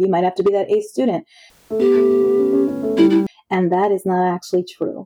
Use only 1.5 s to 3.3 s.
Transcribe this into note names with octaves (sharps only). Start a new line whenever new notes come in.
A3
B3 G4
A3
B3
B3
C#4
C#4
C#4
A3
G3 E4
E4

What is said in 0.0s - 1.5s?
You might have to be that A student.